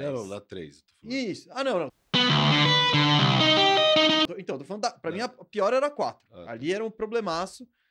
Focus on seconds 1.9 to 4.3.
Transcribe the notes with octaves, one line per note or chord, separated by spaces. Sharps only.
B3
D2
D3
B4
D3
C2
D#4
G4
D#5
D#4
D#4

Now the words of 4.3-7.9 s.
tô- então, tô falando da, pra É. mim a pior era a 4. Ah. Ali era um problemaço